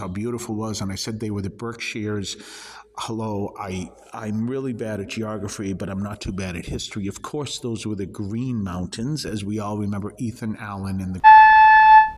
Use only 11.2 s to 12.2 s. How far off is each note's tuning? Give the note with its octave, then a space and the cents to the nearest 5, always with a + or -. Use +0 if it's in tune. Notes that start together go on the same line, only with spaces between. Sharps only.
A5 -20